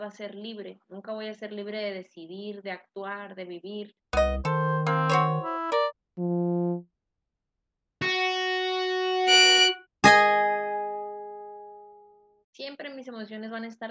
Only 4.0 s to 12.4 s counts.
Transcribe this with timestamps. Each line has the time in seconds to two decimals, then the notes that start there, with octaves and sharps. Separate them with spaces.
4.13 C2 B3 D#5
4.45 D#3 A4 C5
4.86 A#3 C4
5.09 F#4 C5 C#5
5.43 E4
5.72 A#4 D5
6.18 F3
8.02 F#4
9.29 F#6 D7
10.04 G#4 D#5 G#5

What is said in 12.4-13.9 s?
Siempre mis emociones van a estar